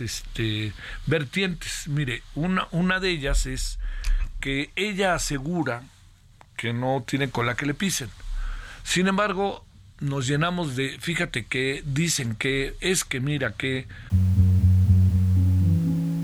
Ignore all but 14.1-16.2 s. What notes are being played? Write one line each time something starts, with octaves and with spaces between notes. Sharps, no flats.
F#2
F#2
F#2
F#2
F#2
C#4
E3
C#4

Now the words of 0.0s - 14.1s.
este, vertientes. Mire, una, una de ellas es que ella asegura que no tiene cola que le pisen. Sin embargo, nos llenamos de, fíjate que dicen que es que mira que